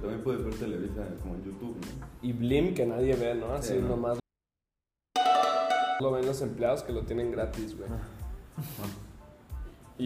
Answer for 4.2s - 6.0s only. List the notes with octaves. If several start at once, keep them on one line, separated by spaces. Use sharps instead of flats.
F#5
E5
D5
E5
F#5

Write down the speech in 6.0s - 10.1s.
lo ven los empleados que lo tienen gratis, güey. Y